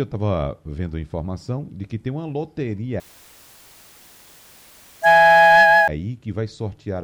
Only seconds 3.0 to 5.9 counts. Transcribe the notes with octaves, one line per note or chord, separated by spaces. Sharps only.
E5 G#5 G#6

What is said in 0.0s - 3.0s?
estava vendo a informação de que tem uma loteria